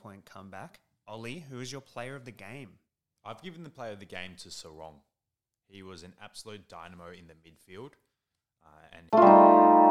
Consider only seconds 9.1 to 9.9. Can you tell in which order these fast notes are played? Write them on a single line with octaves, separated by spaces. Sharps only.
A3 F4 G3 D#4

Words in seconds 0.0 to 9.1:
point comeback. Ollie, who is your player of the game? I've given the player of the game to Serong. He was an absolute dynamo in the midfield, uh, and